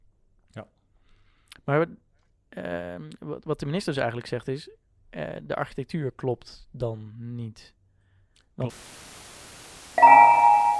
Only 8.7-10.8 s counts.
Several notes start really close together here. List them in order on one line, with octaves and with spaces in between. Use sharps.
F5 A#5 G#5